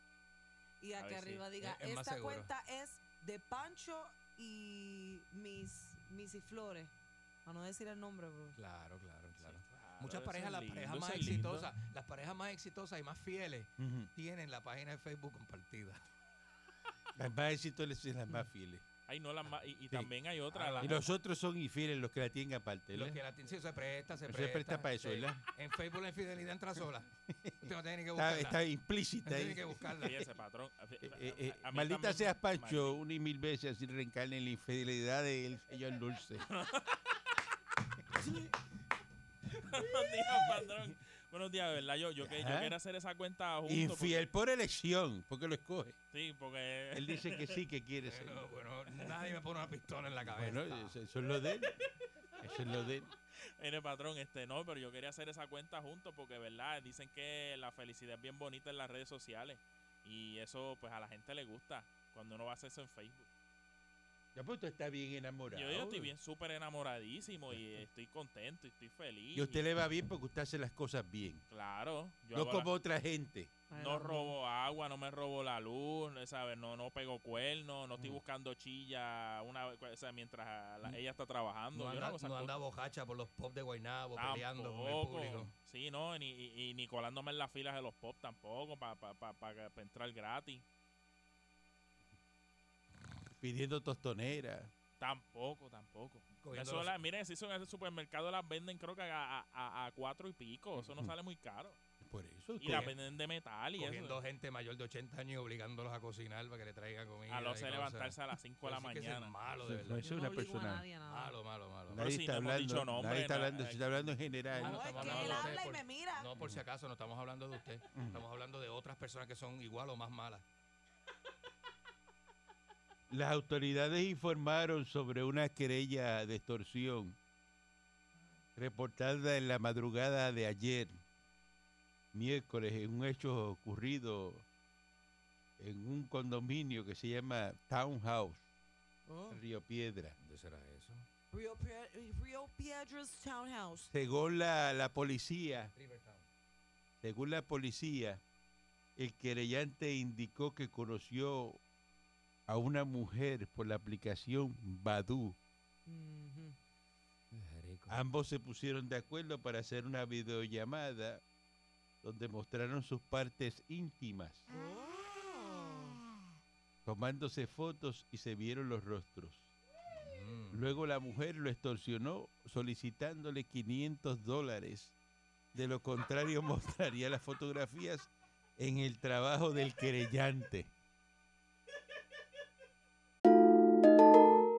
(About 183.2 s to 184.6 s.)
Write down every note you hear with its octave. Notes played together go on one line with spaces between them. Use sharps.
A3 D#4 F4 F#4 A4 F5
D#4 D#5
A4 A5
A#4 A#5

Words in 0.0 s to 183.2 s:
Y A aquí si- arriba diga, es- es más esta seguro". cuenta es de Pancho y mis, mis y Flores. A no decir el nombre, bro. Claro, claro, claro. Claro, Muchas parejas, las lindo, parejas más lindo. exitosas, las parejas más exitosas y más fieles tienen la página de Facebook compartida. Las más exitosas y las más fieles. Ay, no, ma- y, y también hay otra. Ah, la- Y los otros son infieles los que la tienen aparte. Los ¿verdad? que la tienen, sí, se presta, se Se presta. presta para eso, sí. ¿verdad? En Facebook la infidelidad entra sola. Usted no tiene que Está, buscarla. está implícita Usted ahí. tiene que buscarla. Fíjese, patrón. A- Eh, a- eh, eh, a maldita también- seas Pancho, Maldita- una y mil veces así reencarne en la infidelidad del señor Dulce. Buenos días, patrón. Buenos días, de verdad. Yo, yo, que, yo quiero hacer esa cuenta junto. Infiel por elección, porque lo escoge. sí, porque. Él dice que sí, que quiere ser. Bueno, bueno, nadie me pone una pistola en la cabeza. Bueno, eso, es lo de él. Eso es lo de él. Mire, patrón, este no, pero yo quería hacer esa cuenta juntos porque, ¿verdad? Dicen que la felicidad es bien bonita en las redes sociales. Y eso, pues, a la gente le gusta cuando uno va a hacer eso en Facebook. Ya pues tú estás bien enamorado. Yo, yo estoy bien súper enamoradísimo y estoy contento y estoy feliz. Y a usted le va bien porque usted hace las cosas bien. Claro. Yo No como la- otra gente. no robo agua, no me robo la luz, ¿sabes? No, no pego cuernos, no estoy Mm. buscando chilla una, o sea, mientras la- ella está trabajando. No Yo anda, esas no anda cosas. bojacha por los pop de Guaynabo peleando con el público. Sí, no, ni, y, y ni colándome en las filas de los pop tampoco, para pa, pa, pa- pa entrar gratis. Pidiendo tostonera. Tampoco, tampoco. Eso los- la- miren, si eso en el supermercado las venden creo que a, a- a- cuatro y pico. Eso no sale muy caro. Por eso. Y las venden de metal y Cogiendo eso. gente mayor de 80 años y obligándolos a cocinar para que le traigan comida. A los de levantarse a las 5 de la que eso es mañana. malo, de no verdad. es no una obligo a persona. nadie. Malo, malo, malo. Pero Nadie si está no hemos dicho hablando, nombre, nadie está hablando, está hablando en general. No, No, es que él habla y por- me mira. No, por si acaso, no estamos hablando de usted. Estamos hablando de otras personas que son igual o más malas. Las autoridades informaron sobre una querella de extorsión reportada en la madrugada de ayer, miércoles, en un hecho ocurrido en un condominio que se llama Townhouse, Oh. Río Piedra. ¿Dónde será eso? Rio, Pie- Rio Piedra's Townhouse. Según la, la policía, Rivertown. según la policía, el querellante indicó que conoció a una mujer por la aplicación Badu. Ujú. Ambos se pusieron de acuerdo para hacer una videollamada donde mostraron sus partes íntimas, tomándose fotos y se vieron los rostros. Mm. Luego la mujer lo extorsionó solicitándole 500 dólares. De lo contrario mostraría las fotografías en el trabajo del querellante.